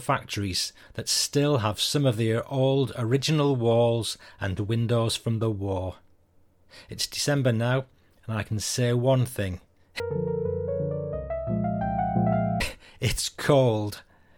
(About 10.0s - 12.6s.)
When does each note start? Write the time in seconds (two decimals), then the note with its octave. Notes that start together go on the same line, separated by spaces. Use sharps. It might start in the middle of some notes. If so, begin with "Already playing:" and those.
Already playing: F#2 A#4 B4
10.10 D3 F3 A4
10.27 A#4
10.45 F#2 B4
10.68 C#5
10.80 D3 F3
10.91 D5
11.13 C2 D#5
11.30 E5
11.47 A#2 F3 G#3 E5
11.64 F5
11.81 C2 G5
11.98 F#5
12.15 A#2 F3 G#3
12.26 E5
12.32 F5